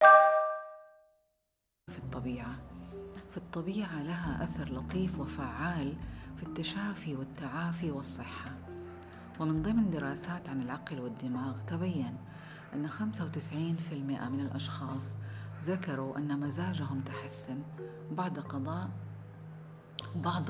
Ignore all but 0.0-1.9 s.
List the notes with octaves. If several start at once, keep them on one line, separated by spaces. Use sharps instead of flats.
D#5 G5 D6 G6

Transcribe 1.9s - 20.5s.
في الطبيعة. فالطبيعة لها أثر لطيف وفعال في التشافي والتعافي والصحة. ومن ضمن دراسات عن العقل والدماغ تبين أن 95% من الأشخاص ذكروا أن مزاجهم تحسن بعد قضاء بعض